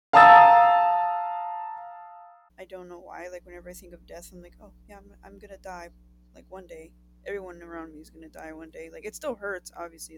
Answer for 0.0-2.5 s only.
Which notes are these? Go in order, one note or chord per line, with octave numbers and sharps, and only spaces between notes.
F5 A5 A#5 D#6 E6 A6